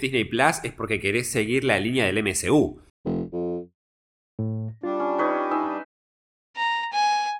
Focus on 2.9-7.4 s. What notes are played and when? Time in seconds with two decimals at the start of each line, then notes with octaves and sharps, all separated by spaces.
3.05 F1
3.32 F2
4.39 A2
4.83 G3 D4 F4
5.00 C#4
5.18 D#4 B4 C#5
5.51 D#4 E5 G#5
6.57 A#5
6.93 G#5